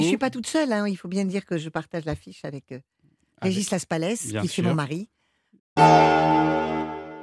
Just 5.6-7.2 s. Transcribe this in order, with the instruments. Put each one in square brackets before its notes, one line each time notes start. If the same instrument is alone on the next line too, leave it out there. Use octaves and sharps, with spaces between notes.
[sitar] D#2 A4